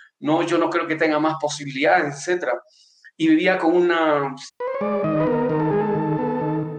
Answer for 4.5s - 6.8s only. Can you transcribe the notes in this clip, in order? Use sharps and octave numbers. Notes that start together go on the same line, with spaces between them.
B4
C5
C#5
G#3 D5
D#3 D#5
B4
B3 A#4
D#3 A#4
A4
G#3 G#4
A4
D#3
B3
D#3